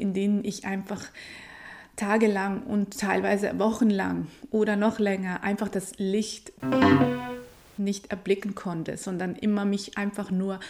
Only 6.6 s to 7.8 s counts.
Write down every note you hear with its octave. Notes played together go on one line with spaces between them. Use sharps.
C3
C4
G2
C#3
B3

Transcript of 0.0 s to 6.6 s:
in denen ich einfach tagelang und teilweise wochenlang oder noch länger einfach das Licht